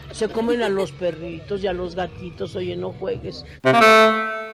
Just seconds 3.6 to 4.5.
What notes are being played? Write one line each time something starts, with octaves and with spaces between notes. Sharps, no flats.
C3
A#3
A3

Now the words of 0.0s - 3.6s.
Se comen a los perritos y a los gatitos. Oye, no juegues.